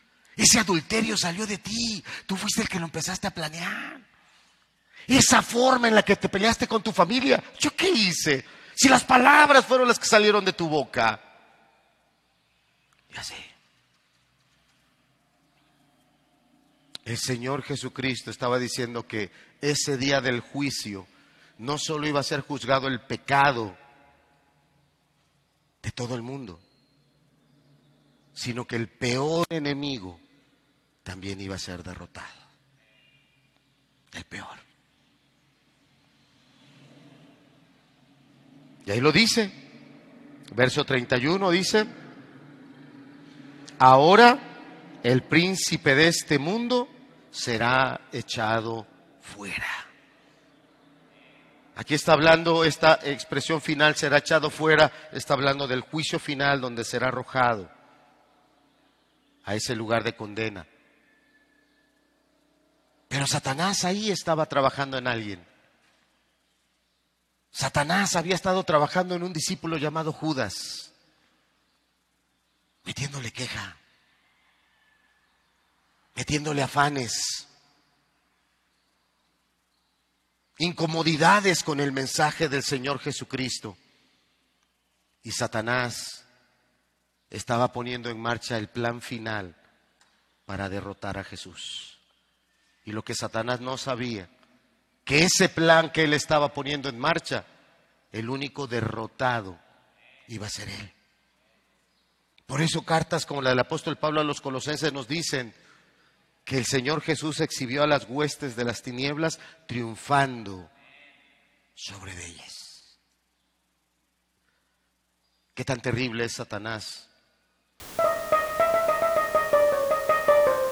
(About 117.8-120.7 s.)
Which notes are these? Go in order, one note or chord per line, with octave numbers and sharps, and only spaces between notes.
E5
D#5
D#5
E5
E5
D#5
E5
D#5
D#5
D5
C#5
D#5
D#5
D5
C5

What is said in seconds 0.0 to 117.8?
Ese adulterio salió de ti. Tú fuiste el que lo empezaste a planear. Esa forma en la que te peleaste con tu familia, ¿yo qué hice? Si las palabras fueron las que salieron de tu boca. Ya sé. El Señor Jesucristo estaba diciendo que ese día del juicio no solo iba a ser juzgado el pecado de todo el mundo, sino que el peor enemigo también iba a ser derrotado. El peor. Y ahí lo dice. Verso 31 dice, ahora el príncipe de este mundo será echado fuera. Aquí está hablando, esta expresión final será echado fuera, está hablando del juicio final donde será arrojado a ese lugar de condena. Pero Satanás ahí estaba trabajando en alguien. Satanás había estado trabajando en un discípulo llamado Judas, metiéndole queja, metiéndole afanes, incomodidades con el mensaje del Señor Jesucristo. Y Satanás estaba poniendo en marcha el plan final para derrotar a Jesús. Y lo que Satanás no sabía, que ese plan que él estaba poniendo en marcha, el único derrotado iba a ser él. Por eso cartas como la del apóstol Pablo a los colosenses nos dicen que el Señor Jesús exhibió a las huestes de las tinieblas triunfando sobre ellas. Qué tan terrible es Satanás.